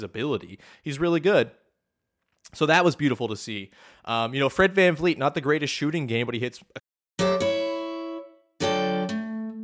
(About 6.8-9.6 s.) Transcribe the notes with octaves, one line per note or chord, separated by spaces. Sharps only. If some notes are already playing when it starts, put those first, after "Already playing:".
F#3 G4 A4 C5 E5
E4 C#5
D3 F#3 F4 A4 D5 G5
A3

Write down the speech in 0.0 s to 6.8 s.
ability. He's really good. So that was beautiful to see. Um, you know, Fred Van VanVleet, not the greatest shooting game, but he hits a